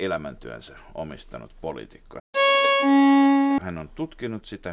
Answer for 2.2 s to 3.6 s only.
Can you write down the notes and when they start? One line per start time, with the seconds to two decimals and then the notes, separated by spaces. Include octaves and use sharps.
2.36 C#5
2.82 C#4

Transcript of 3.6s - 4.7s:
Hän on tutkinut sitä,